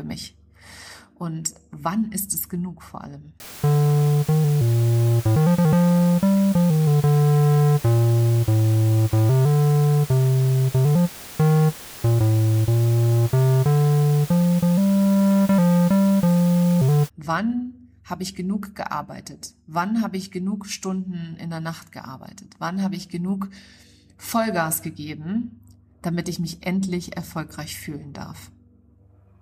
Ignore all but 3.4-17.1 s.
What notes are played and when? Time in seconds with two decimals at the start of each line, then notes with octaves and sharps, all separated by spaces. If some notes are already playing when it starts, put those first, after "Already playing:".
3.64 D3
4.29 D#3
4.44 D3
4.61 A#2
5.25 A2
5.36 D#3
5.47 F3
5.58 F3
5.65 D#3
5.73 F3
6.23 G3
6.55 F3
6.70 D#3
6.87 D3
7.04 D3
7.84 A#2
8.48 A2
9.13 A2
9.29 C3
9.45 D3
10.10 C3
10.74 C3
10.85 D3
10.95 F3
11.39 D#3
12.04 A#2
12.20 A2
12.68 A#2
13.33 C3
13.66 D3
14.30 F3
14.62 F3
14.77 G3
15.49 G3
15.58 F3
15.90 G3
16.23 F3
16.81 C3
16.88 D3